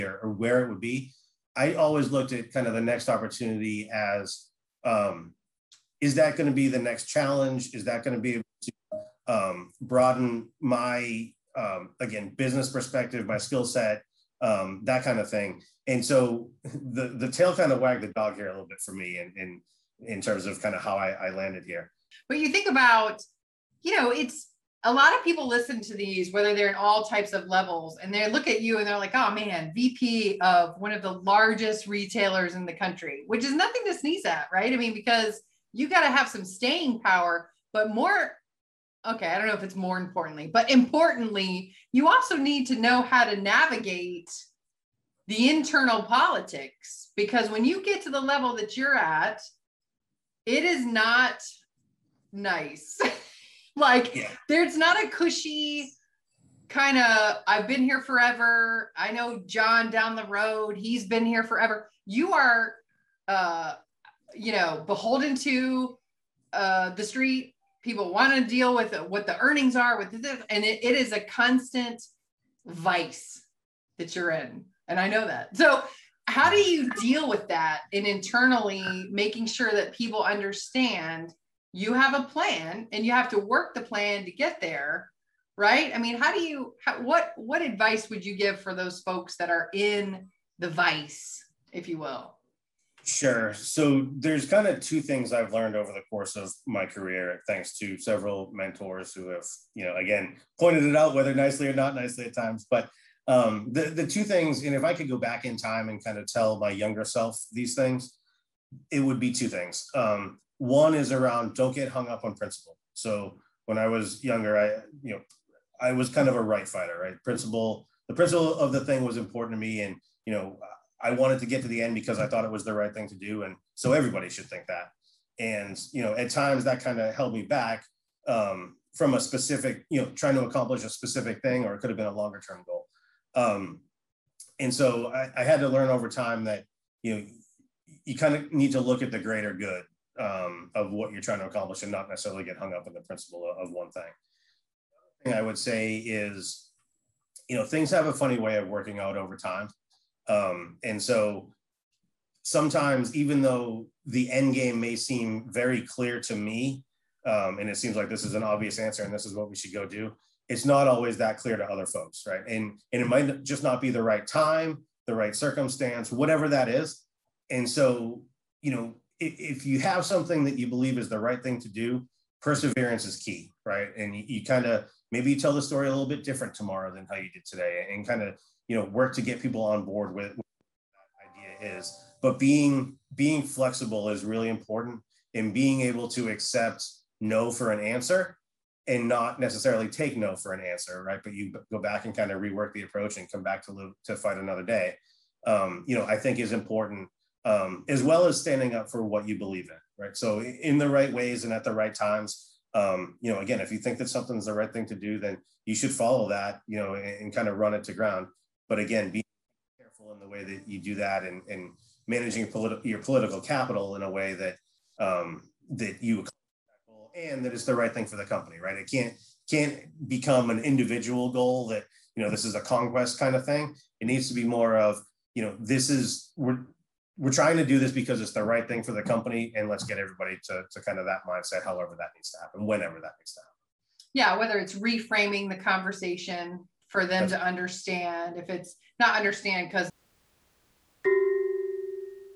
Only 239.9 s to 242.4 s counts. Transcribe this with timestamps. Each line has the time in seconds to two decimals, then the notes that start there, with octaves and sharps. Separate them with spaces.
241.05 F#4 G4 A#6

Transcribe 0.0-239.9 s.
or, or where it would be, I always looked at kind of the next opportunity as um, is that going to be the next challenge? Is that going to be um, broaden my um, again business perspective, my skill set, um, that kind of thing? And so the the tail kind of wagged the dog here a little bit for me, in in, in terms of kind of how I, I landed here. But you think about, you know, it's a lot of people listen to these, whether they're in all types of levels, and they look at you and they're like, oh man, VP of one of the largest retailers in the country, which is nothing to sneeze at, right? I mean, because you got to have some staying power, but more, okay, I don't know if it's more importantly, but importantly, you also need to know how to navigate the internal politics because when you get to the level that you're at, it is not nice. like yeah. there's not a cushy kind of I've been here forever. I know John down the road, he's been here forever. You are uh you know, beholden to uh the street. People want to deal with uh, what the earnings are with this and it, it is a constant vice that you're in. And I know that. So how do you deal with that and internally making sure that people understand you have a plan and you have to work the plan to get there right i mean how do you how, what what advice would you give for those folks that are in the vice if you will sure so there's kind of two things i've learned over the course of my career thanks to several mentors who have you know again pointed it out whether nicely or not nicely at times but um, the, the two things and if i could go back in time and kind of tell my younger self these things it would be two things um, one is around don't get hung up on principle. So when I was younger, I you know I was kind of a right fighter, right? Principle, the principle of the thing was important to me, and you know I wanted to get to the end because I thought it was the right thing to do, and so everybody should think that. And you know at times that kind of held me back um, from a specific, you know, trying to accomplish a specific thing, or it could have been a longer term goal. Um, and so I, I, had to learn over time that, you know, you kind of need to look at the greater good um, of what you're trying to accomplish and not necessarily get hung up in the principle of, of one thing. thing I would say is, you know, things have a funny way of working out over time. Um, and so sometimes, even though the end game may seem very clear to me, um, and it seems like this is an obvious answer and this is what we should go do, it's not always that clear to other folks, right? And, and it might just not be the right time, the right circumstance, whatever that is. And so, you know, if, if you have something that you believe is the right thing to do, perseverance is key, right? And you, you kind of maybe you tell the story a little bit different tomorrow than how you did today, and kind of you know work to get people on board with, with that idea is. But being being flexible is really important, and being able to accept no for an answer and not necessarily take no for an answer, right? But you go back and kind of rework the approach and come back to live, to fight another day. Um, you know, I think is important um, as well as standing up for what you believe in, right? So in the right ways and at the right times. Um, you know, again, if you think that something's the right thing to do, then you should follow that, you know, and, and kind of run it to ground. But again, be careful in the way that you do that and, and managing your, politi- your political capital in a way that um, that you and that it's the right thing for the company, right? It can't can't become an individual goal that you know this is a conquest kind of thing. It needs to be more of you know this is we're we're trying to do this because it's the right thing for the company and let's get everybody to, to kind of that mindset however that needs to happen whenever that needs to happen yeah whether it's reframing the conversation for them to understand if it's not understand because